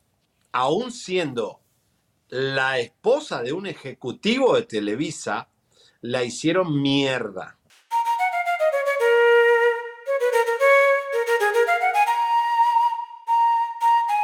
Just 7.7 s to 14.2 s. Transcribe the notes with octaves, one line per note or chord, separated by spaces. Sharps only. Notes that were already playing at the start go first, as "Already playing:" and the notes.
A#5
A#5
F#5
F5
F5
D#5
C#5
C#5
A#4
C#5
B4
A#4
A#4
C#5
A#4
A#4
G#4
A#4
F5
F#5
G#5
A#5
A#5
A#5
G#5